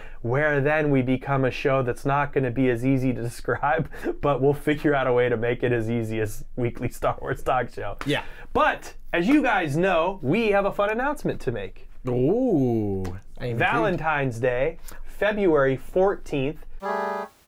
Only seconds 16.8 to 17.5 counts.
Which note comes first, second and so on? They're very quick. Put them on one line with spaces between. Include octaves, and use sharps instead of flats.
G3 G#4 A3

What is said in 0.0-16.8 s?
where then we become a show that's not going to be as easy to describe, but we'll figure out a way to make it as easy as weekly Star Wars talk show. Yeah. But as you guys know, we have a fun announcement to make. Ooh. Valentine's Day, February 14th